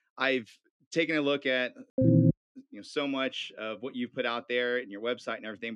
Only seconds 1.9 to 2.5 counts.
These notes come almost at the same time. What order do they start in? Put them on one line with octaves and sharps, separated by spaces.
C4 A#2 E3 D#3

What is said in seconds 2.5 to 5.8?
you know so much of what you've put out there and your website and everything